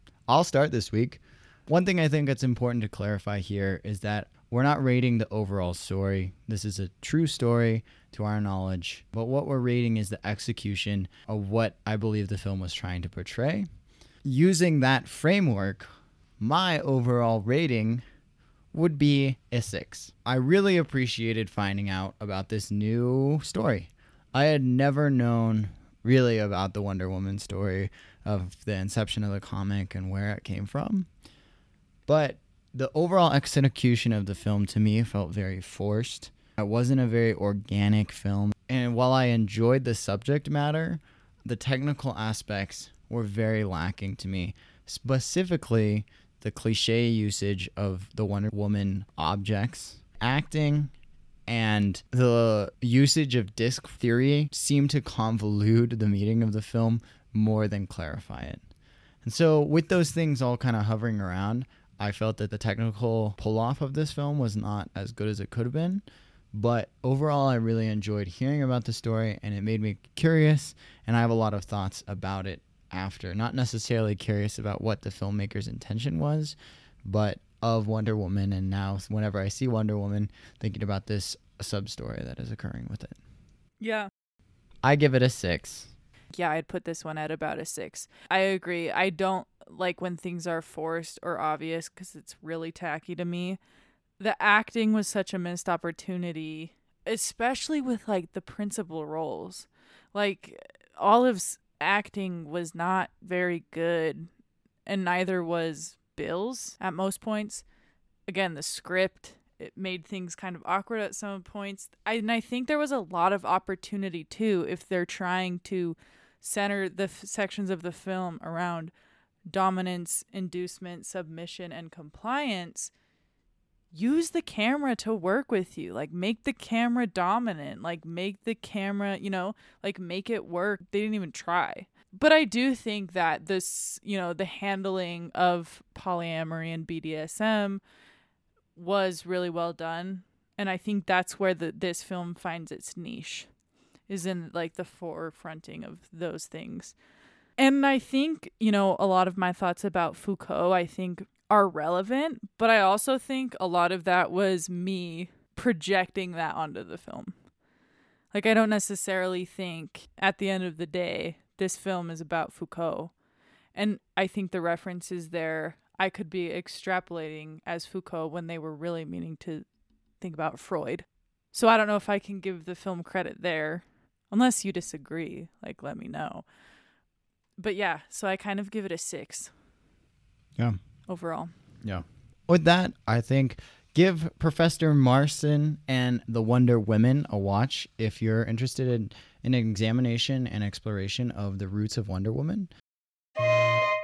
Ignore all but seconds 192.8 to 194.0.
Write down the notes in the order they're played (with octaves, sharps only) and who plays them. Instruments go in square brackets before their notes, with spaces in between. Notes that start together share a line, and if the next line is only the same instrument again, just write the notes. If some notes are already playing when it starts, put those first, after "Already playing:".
[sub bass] A#2 [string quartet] D#5 [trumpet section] C6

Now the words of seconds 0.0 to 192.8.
I'll start this week. One thing I think that's important to clarify here is that we're not rating the overall story. This is a true story to our knowledge, but what we're rating is the execution of what I believe the film was trying to portray. Using that framework, my overall rating would be a six. I really appreciated finding out about this new story. I had never known really about the Wonder Woman story of the inception of the comic and where it came from. But the overall execution of the film to me felt very forced. It wasn't a very organic film. And while I enjoyed the subject matter, the technical aspects were very lacking to me. Specifically, the cliche usage of the Wonder Woman objects, acting, and the usage of disc theory seemed to convolute the meaning of the film more than clarify it. And so, with those things all kind of hovering around, I felt that the technical pull off of this film was not as good as it could have been. But overall, I really enjoyed hearing about the story and it made me curious. And I have a lot of thoughts about it after. Not necessarily curious about what the filmmaker's intention was, but of Wonder Woman. And now, whenever I see Wonder Woman, thinking about this sub story that is occurring with it. Yeah. I give it a six. Yeah, I'd put this one at about a six. I agree. I don't like when things are forced or obvious because it's really tacky to me. The acting was such a missed opportunity, especially with like the principal roles. Like Olive's acting was not very good, and neither was Bill's at most points. Again, the script it made things kind of awkward at some points. I, and I think there was a lot of opportunity too if they're trying to center the f- sections of the film around dominance, inducement, submission, and compliance. Use the camera to work with you. Like, make the camera dominant. Like, make the camera, you know, like, make it work. They didn't even try. But I do think that this, you know, the handling of polyamory and BDSM was really well done and i think that's where the this film finds its niche is in like the forefronting of those things and i think you know a lot of my thoughts about foucault i think are relevant but i also think a lot of that was me projecting that onto the film like i don't necessarily think at the end of the day this film is about foucault and i think the references there I could be extrapolating as Foucault when they were really meaning to think about Freud. So I don't know if I can give the film credit there. Unless you disagree, like let me know. But yeah, so I kind of give it a 6. Yeah. Overall. Yeah. With that, I think give Professor Marston and the Wonder Women a watch if you're interested in an examination and exploration of the roots of Wonder Woman.